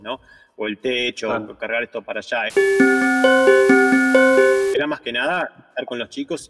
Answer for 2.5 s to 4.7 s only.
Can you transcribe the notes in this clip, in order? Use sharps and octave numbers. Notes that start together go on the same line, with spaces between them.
G4
C4
C4
C5
G4
C4
C4
C5
G4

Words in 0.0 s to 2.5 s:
¿no? O el techo, o cargar esto para allá.